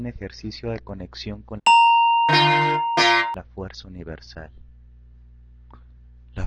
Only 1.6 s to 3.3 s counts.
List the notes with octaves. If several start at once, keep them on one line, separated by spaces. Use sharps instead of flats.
A#5 F7
D3 F4
A#2 A#3 F4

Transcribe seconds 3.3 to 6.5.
la fuerza universal, la